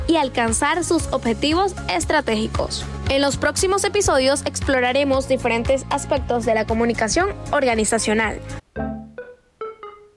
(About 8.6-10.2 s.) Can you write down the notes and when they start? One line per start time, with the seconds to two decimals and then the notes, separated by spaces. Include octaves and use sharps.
8.76 D2 D3 A3 C4 C5
9.18 B4
9.61 A4
9.83 G#4